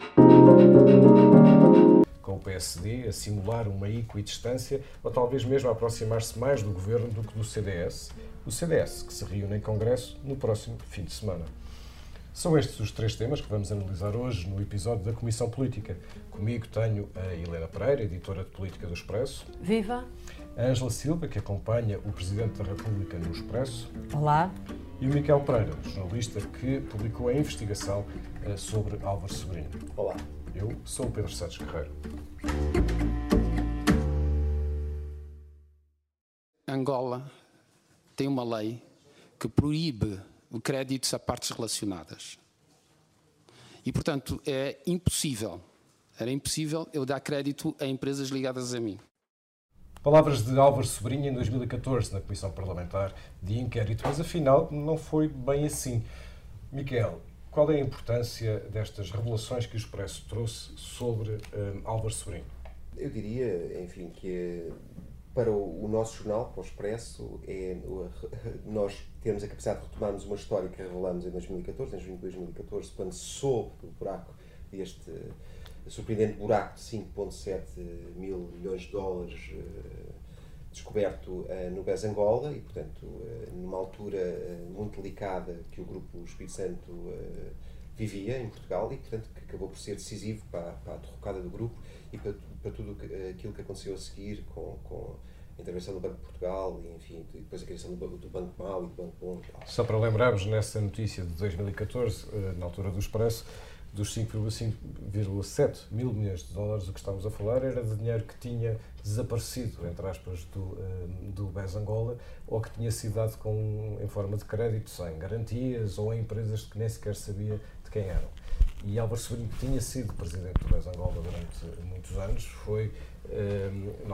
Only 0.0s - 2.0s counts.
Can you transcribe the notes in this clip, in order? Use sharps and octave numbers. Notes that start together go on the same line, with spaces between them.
C3 F3 A#3 D#4 G#4
G3 C#4 F4 C5
C3 G3 C#4 G#4 C#5
G3 A#3 D#4 G#4
D#3 G3 A#3 C#4
F3 G#3 C4 D#4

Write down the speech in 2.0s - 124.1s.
com o PSD a simular uma equidistância ou talvez mesmo a aproximar-se mais do governo do que do CDS, o CDS que se reúne em Congresso no próximo fim de semana. São estes os três temas que vamos analisar hoje no episódio da Comissão Política. Comigo tenho a Helena Pereira, editora de Política do Expresso. Viva! A Ângela Silva, que acompanha o Presidente da República no Expresso. Olá! E o Miquel Pereira, jornalista que publicou a investigação eh, sobre Álvaro Sobrinho. Olá! Eu sou o Pedro Santos Guerreiro. Angola tem uma lei que proíbe créditos a partes relacionadas. E, portanto, é impossível, era impossível eu dar crédito a empresas ligadas a mim. Palavras de Álvaro Sobrinho em 2014 na Comissão Parlamentar de Inquérito, mas afinal não foi bem assim. Miquel, qual é a importância destas revelações que o Expresso trouxe sobre um, Álvaro Sobrinho? Eu diria, enfim, que para o, o, nosso jornal, para o Expresso, é nós temos a capacidade de retomarmos uma história que revelamos em 2014, em junho de 2014, quando soube do buraco, deste surpreendente buraco de 5,7 mil milhões de dólares uh, descoberto uh, no BES Angola e, portanto, numa altura muito delicada que o Grupo Espírito Santo vivia em Portugal e, portanto, que acabou por ser decisivo para, para a derrocada do grupo e para, para tudo aquilo que aconteceu a seguir com, com a intervenção do Banco de Portugal e, enfim, depois a criação do, do Banco Mau e do Banco Bom. Só para lembrarmos, nessa notícia de 2014, eh, na altura do Expresso, dos 5,7 mil milhões de dólares, o que estávamos a falar era de dinheiro que tinha desaparecido, entre aspas, do, eh, do BES Angola, ou que tinha sido dado com, em forma de crédito, sem garantias, ou em empresas que nem sequer sabia de quem eram. E Álvaro Sobrinho, que tinha sido presidente do BES Angola durante muitos anos, foi, eh, na